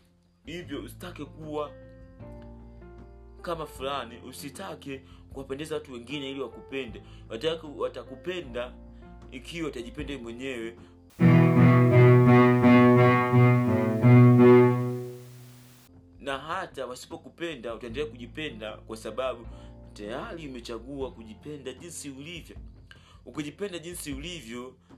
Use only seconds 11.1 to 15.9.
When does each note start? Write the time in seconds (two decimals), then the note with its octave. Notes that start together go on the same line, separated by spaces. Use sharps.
11.20 B2 E3
11.55 B2 E3
11.91 B2
12.26 B2
12.62 B2
12.97 B2
13.32 B2
13.67 A2
14.02 B2
14.38 B2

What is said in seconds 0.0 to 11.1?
Hivyo usitake kuwa kama fulani usitake kuwapendeza watu wengine ili wakupende. Watakupenda ikiwa utajipenda mwenyewe.